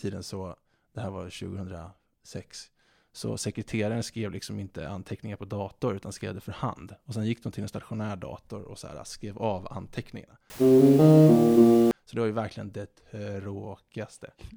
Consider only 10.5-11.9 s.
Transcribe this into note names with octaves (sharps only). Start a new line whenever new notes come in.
C3
C#3
D#3
A#2
A#2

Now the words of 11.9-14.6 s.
Så det var ju verkligen det tråkigaste